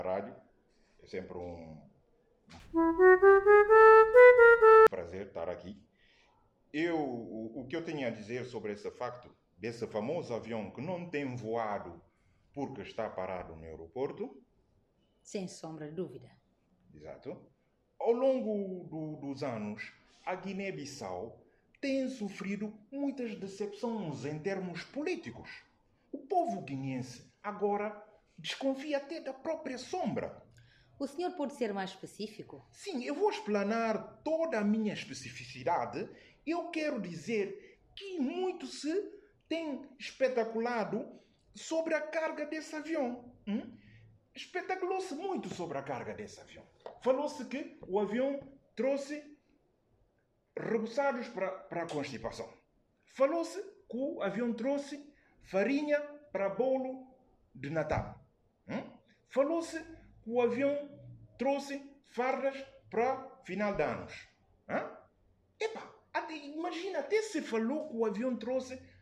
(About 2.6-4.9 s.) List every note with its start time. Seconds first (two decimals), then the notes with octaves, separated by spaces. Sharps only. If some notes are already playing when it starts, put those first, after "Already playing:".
2.74 E4
2.98 F#4
3.21 G4
3.45 G#4
3.68 A4
4.14 B4
4.37 A#4
4.61 A4